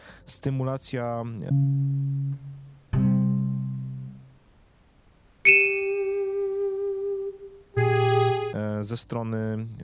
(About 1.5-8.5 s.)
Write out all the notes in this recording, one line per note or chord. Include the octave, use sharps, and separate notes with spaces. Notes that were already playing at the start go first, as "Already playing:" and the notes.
C#3
C3 G3
G4 C#7 D#7 E7
A#2 G4 G#4